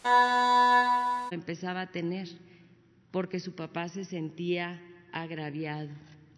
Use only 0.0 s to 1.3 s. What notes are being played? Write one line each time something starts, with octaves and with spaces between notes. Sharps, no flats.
B3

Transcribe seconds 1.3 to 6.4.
empezaba a tener, porque su papá se sentía agraviado